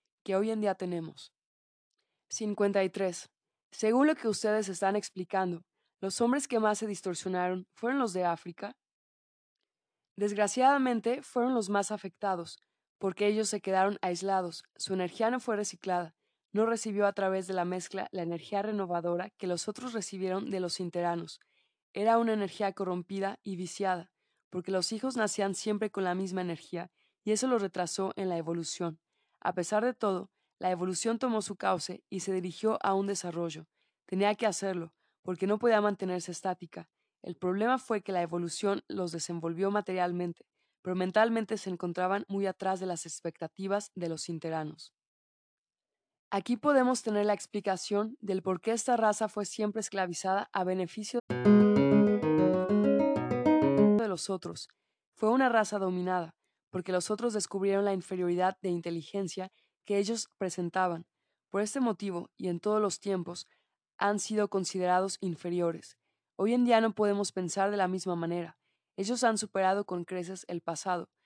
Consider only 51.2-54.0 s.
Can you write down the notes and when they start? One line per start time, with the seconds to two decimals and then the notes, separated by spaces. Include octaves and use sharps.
51.30 B2
51.45 G#3
51.60 B3
51.76 C#3
51.91 G#3
52.07 B3
52.22 D#3
52.38 F#3
52.53 F#4
52.69 G#3
52.84 C#4
52.99 D#4
53.16 B2
53.31 B3
53.46 D#4
53.62 C#3
53.77 G#3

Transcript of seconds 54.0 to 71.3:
de los otros. Fue una raza dominada, porque los otros descubrieron la inferioridad de inteligencia que ellos presentaban. Por este motivo, y en todos los tiempos, han sido considerados inferiores. Hoy en día no podemos pensar de la misma manera. Ellos han superado con creces el pasado,